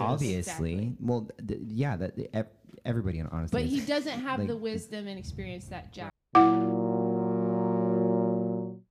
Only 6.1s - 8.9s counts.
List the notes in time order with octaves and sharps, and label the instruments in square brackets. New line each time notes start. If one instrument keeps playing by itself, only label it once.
[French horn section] A#2 F#3 [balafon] E4 F#5 D6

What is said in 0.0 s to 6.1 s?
obviously. Exactly. Well, th- yeah, that ev- everybody in honestly. But is. he doesn't have Like- the wisdom and experience that Jack.